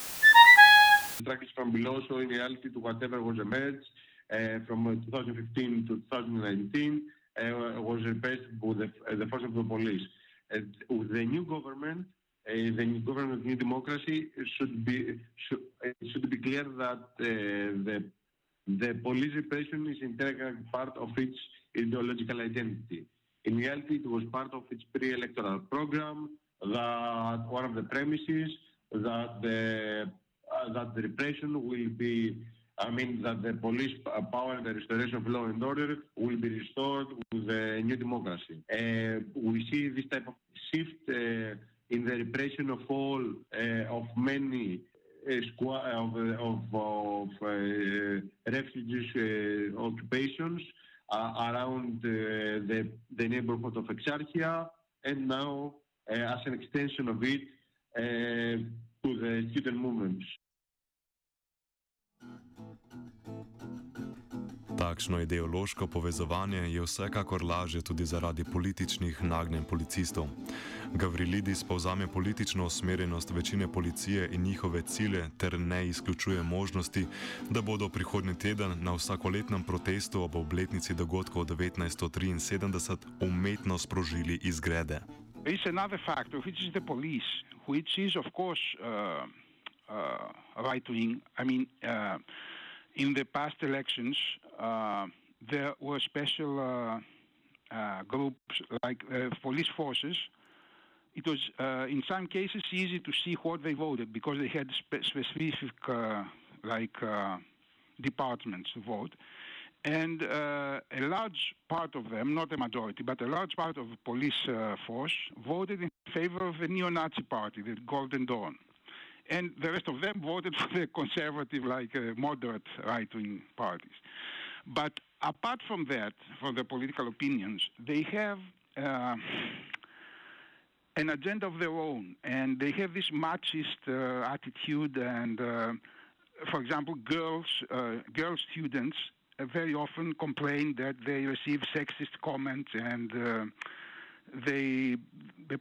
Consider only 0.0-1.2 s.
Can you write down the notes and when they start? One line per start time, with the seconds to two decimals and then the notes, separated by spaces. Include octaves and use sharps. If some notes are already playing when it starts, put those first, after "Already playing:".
0.23 A6
0.34 A#5
0.45 B6
0.57 G#5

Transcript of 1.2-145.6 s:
structures from below. So in reality, to whatever was emerged uh, from uh, 2015 to 2019 uh, was replaced with the, the force of the police. With the new government, uh, the government new democracy should be should, should be clear that the the police repression is integral part of its ideological identity. In reality, it was part of its pre-electoral program. That one of the premises that the uh, that the repression will be I mean that the police power and the restoration of law and order will be restored with the new democracy. Uh, we see this type of shift uh, in the repression of all uh, of many uh, of, of, of uh, refugees occupations around the, the neighborhood of Exarchia, and now as an extension of it, to the student movements. Takšno ideološko povezovanje je vsekakor lažje tudi zaradi političnih nagnjen policistov. Gavrilidis povzame politično usmerjenost večine policije in njihove cilje ter ne izključuje možnosti, da bodo prihodnji teden na vsakoletnem protestu ob obletnici dogodkov 1973 umetno sprožili izgrede. Is another factor, which is the police, which is, of course, uh, uh, right wing. I mean, uh, in the past elections, uh, there were special uh, uh, groups like uh, police forces. It was, uh, in some cases, easy to see what they voted because they had spe- specific, like, departments to vote. And a large part of them, not a majority, but a large part of the police force voted in favor of the neo-Nazi party, the Golden Dawn and the rest of them voted for the conservative, like uh, moderate right-wing parties. But apart from that, from the political opinions, they have uh, an agenda of their own, and they have this machist uh, attitude. And, uh, for example, girls, uh, girl students very often complain that they receive sexist comments and. they, the